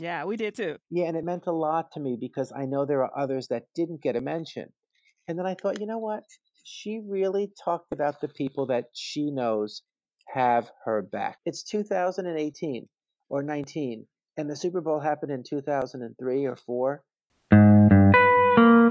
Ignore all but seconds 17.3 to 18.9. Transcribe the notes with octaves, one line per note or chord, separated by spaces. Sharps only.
G#2
G2
B4
A#3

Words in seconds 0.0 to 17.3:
yeah, we did too. Yeah, and it meant a lot to me because I know there are others that didn't get a mention. And then I thought, you know what? She really talked about the people that she knows have her back. It's 2018 or 19, and the Super Bowl happened in 2003 or 4.